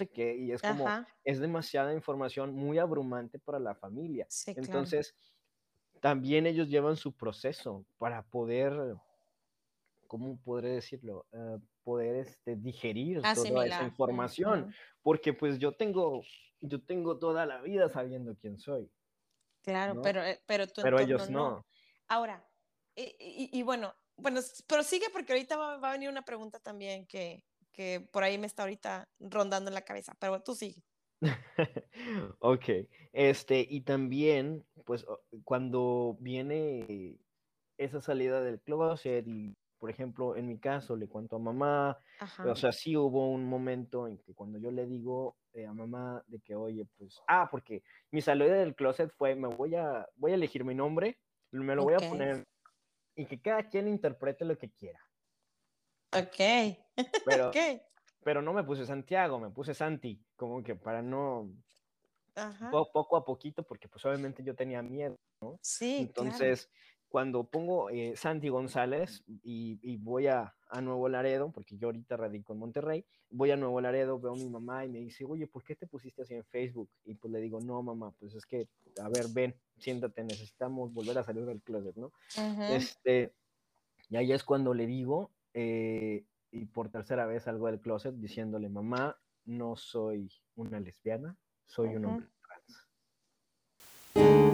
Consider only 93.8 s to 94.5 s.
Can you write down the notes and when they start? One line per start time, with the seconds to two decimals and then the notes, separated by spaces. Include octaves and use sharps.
94.16 D2 D3 G#3 D#4 G#4